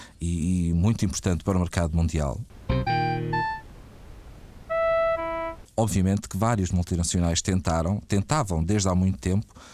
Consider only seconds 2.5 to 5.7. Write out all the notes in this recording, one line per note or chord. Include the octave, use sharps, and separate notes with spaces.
B1 C3 C5
A#2 D#3 G5
A5
E5
E4